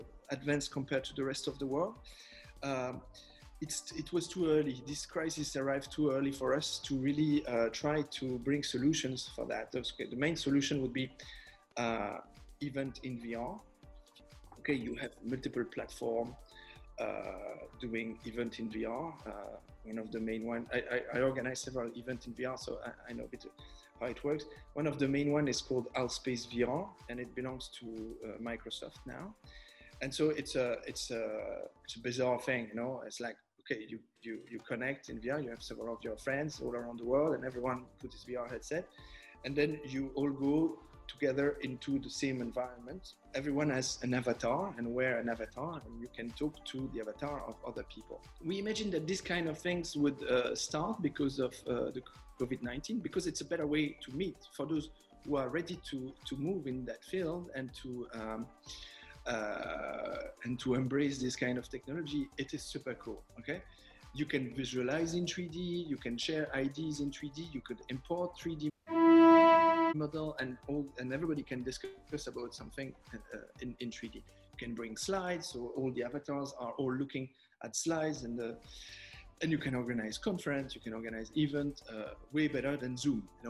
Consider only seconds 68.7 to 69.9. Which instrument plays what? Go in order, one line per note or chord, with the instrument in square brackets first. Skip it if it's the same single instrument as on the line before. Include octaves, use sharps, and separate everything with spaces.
[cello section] E4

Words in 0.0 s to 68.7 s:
advanced compared to the rest of the world, um, it was too early. This crisis arrived too early for us to really uh, try to bring solutions for that. The main solution would be uh, event in VR. Okay, you have multiple platforms uh, doing event in VR. Uh, one of the main one, I, I, I organize several events in VR, so I, I, know a bit how it works. One of the main one is called Altspace VR, and it belongs to uh, Microsoft now. And so it's a it's a it's a bizarre thing, you know. It's like okay, you you you connect in VR, you have several of your friends all around the world, and everyone puts his VR headset, and then you all go together into the same environment. Everyone has an avatar and wear an avatar, and you can talk to the avatar of other people. We imagine that these kind of things would uh, start because of uh, the COVID 19, because it's a better way to meet for those who are ready to, to move in that field and to. Um, uh, and to embrace this kind of technology, it is super cool. Okay, you can visualize in 3D, you can share IDs in 3D, you could import 3D